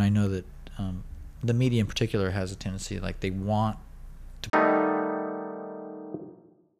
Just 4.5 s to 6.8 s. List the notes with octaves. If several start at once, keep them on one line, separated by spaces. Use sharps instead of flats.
D#3 G3 A3 B3 D#4